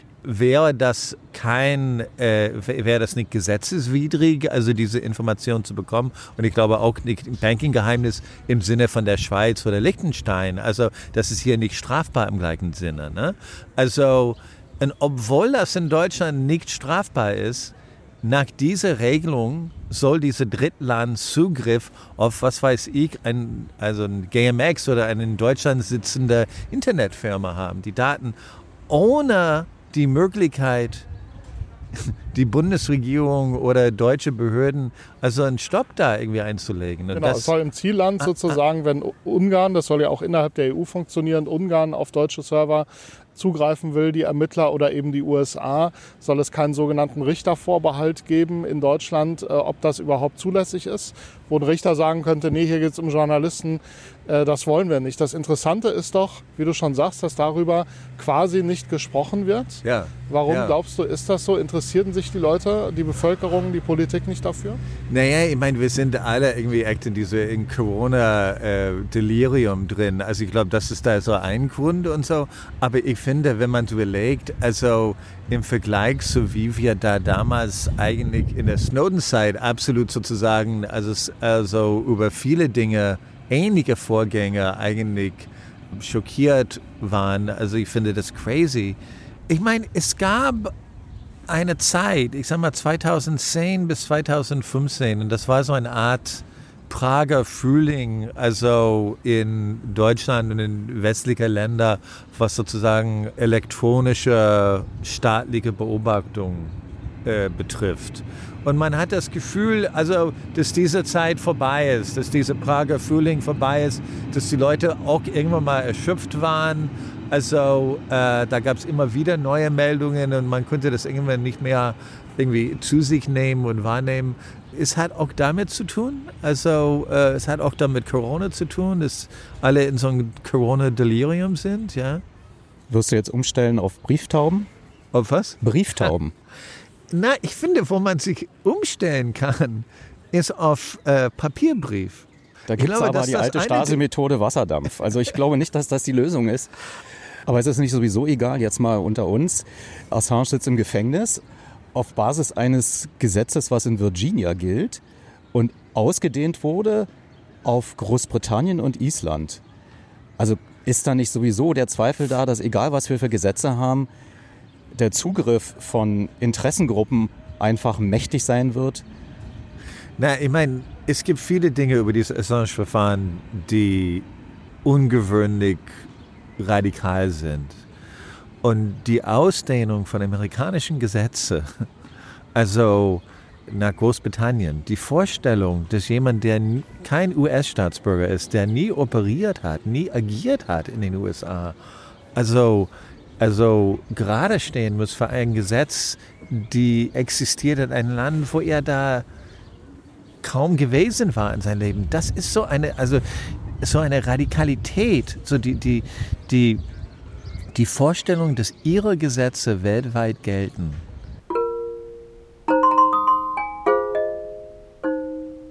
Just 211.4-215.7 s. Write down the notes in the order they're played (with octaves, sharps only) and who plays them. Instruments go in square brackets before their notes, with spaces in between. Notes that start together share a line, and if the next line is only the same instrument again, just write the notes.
[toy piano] F4
A#4
D#4 C5 A#5
C6
A#5
C6
D#6
C6
G#5
F4 G#4 C5 F5
D#5
D#4 C5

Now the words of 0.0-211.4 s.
wäre das kein, äh, wäre das nicht gesetzeswidrig, also diese Information zu bekommen. Und ich glaube auch nicht ein Banking-Geheimnis im Sinne von der Schweiz oder Liechtenstein. Also das ist hier nicht strafbar im gleichen Sinne. Ne? Also, und obwohl das in Deutschland nicht strafbar ist, nach dieser Regelung soll diese Drittland Zugriff auf, was weiß ich, ein, also ein GMX oder eine in Deutschland sitzende Internetfirma haben, die Daten ohne die Möglichkeit, die Bundesregierung oder deutsche Behörden also einen Stopp da irgendwie einzulegen. Und genau, es soll im Zielland ah, sozusagen, ah, wenn Ungarn, das soll ja auch innerhalb der EU funktionieren, Ungarn auf deutsche Server zugreifen will, die Ermittler oder eben die USA, soll es keinen sogenannten Richtervorbehalt geben in Deutschland, äh, ob das überhaupt zulässig ist, wo ein Richter sagen könnte, nee, hier geht es um Journalisten, das wollen wir nicht. Das Interessante ist doch, wie du schon sagst, dass darüber quasi nicht gesprochen wird. Ja. Warum ja. glaubst du, ist das so? Interessierten sich die Leute, die Bevölkerung, die Politik nicht dafür? Naja, ich meine, wir sind alle irgendwie echt in diese in Corona-Delirium äh, drin. Also ich glaube, das ist da so ein Grund und so. Aber ich finde, wenn man es überlegt, also im Vergleich so wie wir da damals eigentlich in der Snowden-Zeit absolut sozusagen, also, also über viele Dinge ähnliche Vorgänge eigentlich schockiert waren. Also ich finde das crazy. Ich meine, es gab eine Zeit, ich sag mal 2010 bis 2015, und das war so eine Art Prager Frühling, also in Deutschland und in westlichen Ländern, was sozusagen elektronische staatliche Beobachtung äh, betrifft. Und man hat das Gefühl, also, dass diese Zeit vorbei ist, dass dieser Prager Frühling vorbei ist, dass die Leute auch irgendwann mal erschöpft waren. Also äh, da gab es immer wieder neue Meldungen und man konnte das irgendwann nicht mehr irgendwie zu sich nehmen und wahrnehmen. Es hat auch damit zu tun, also äh, es hat auch damit Corona zu tun, dass alle in so einem Corona-Delirium sind, ja. Wirst du jetzt umstellen auf Brieftauben? Auf was? Brieftauben. Na, ich finde, wo man sich umstellen kann, ist auf äh, Papierbrief. Da gibt es aber die alte Stasi-Methode Wasserdampf. Also ich glaube nicht, dass das die Lösung ist. Aber es ist nicht sowieso egal, jetzt mal unter uns. Assange sitzt im Gefängnis auf Basis eines Gesetzes, was in Virginia gilt und ausgedehnt wurde auf Großbritannien und Island. Also ist da nicht sowieso der Zweifel da, dass egal was wir für Gesetze haben, der Zugriff von Interessengruppen einfach mächtig sein wird? Na, ich meine, es gibt viele Dinge über dieses Assange-Verfahren, die ungewöhnlich radikal sind. Und die Ausdehnung von amerikanischen Gesetzen, also nach Großbritannien, die Vorstellung, dass jemand, der kein US-Staatsbürger ist, der nie operiert hat, nie agiert hat in den USA, also also gerade stehen muss für ein Gesetz, die existiert in einem Land, wo er da kaum gewesen war in seinem Leben. Das ist so eine, also so eine Radikalität, so die, die, die, die Vorstellung, dass ihre Gesetze weltweit gelten,